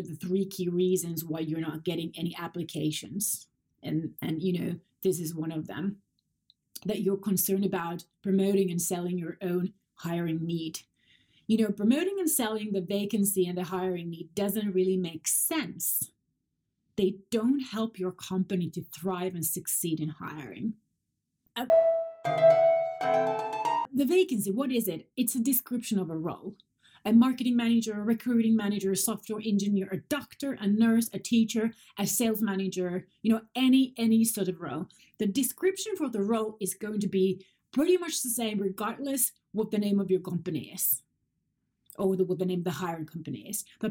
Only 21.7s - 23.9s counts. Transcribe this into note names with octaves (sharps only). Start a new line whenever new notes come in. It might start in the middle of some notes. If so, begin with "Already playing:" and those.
Already playing: E5
C3 D#3 F5
E5
F#5
C3 E3 A3 C4 F#5
G5
A5
A5
A5
A#5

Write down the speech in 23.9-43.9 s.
the vacancy, what is it? It's a description of a role. A marketing manager, a recruiting manager, a software engineer, a doctor, a nurse, a teacher, a sales manager, you know, any any sort of role. The description for the role is going to be pretty much the same regardless what the name of your company is or the, name of the hiring company is. The